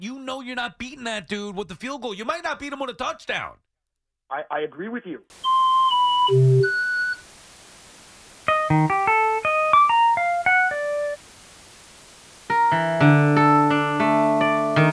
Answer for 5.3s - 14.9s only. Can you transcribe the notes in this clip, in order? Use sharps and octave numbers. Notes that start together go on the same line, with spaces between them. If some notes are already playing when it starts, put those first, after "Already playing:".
C6
B5
C3
F#6
D#5
D#3
G4
A4
D#5
D6
A#5
F5
F#5
D5
A#4
E3
D3
A4
D4
A3
D5
D#3